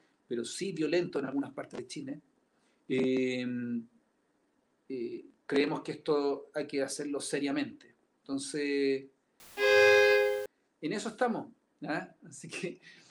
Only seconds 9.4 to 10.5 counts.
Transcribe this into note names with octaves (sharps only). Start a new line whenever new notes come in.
G#4 C5